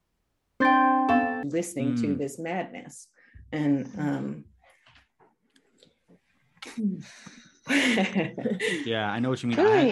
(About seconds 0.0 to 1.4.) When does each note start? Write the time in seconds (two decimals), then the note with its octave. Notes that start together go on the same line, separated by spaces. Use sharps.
0.60 C4 D4 C5 G5 A6
1.09 B3 A4 F5 C#6